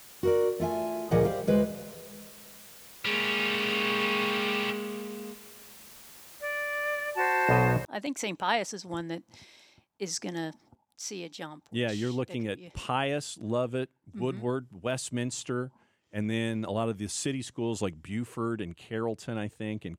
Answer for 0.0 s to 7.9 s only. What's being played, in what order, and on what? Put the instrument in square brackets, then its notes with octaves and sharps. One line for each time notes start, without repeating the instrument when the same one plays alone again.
[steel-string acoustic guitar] F#4 A#4 D5
A3 F4 E5 G#5
D2 A#2 F3 G#4 D#5 F#5
G3 C5 F5
D2 G#3 B4 C5
[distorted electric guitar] G3 C#4 [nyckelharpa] G#3 A#3
[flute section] D5
F#4 C5 A5
[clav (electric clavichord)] B1 B2 D#5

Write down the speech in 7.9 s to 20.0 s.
I think St. Pius is one that is going to see a jump. Yeah, you're looking at yeah. Pius, Lovett, mm-hmm. Woodward, Westminster, and then a lot of the city schools like Buford and Carrollton, I think, and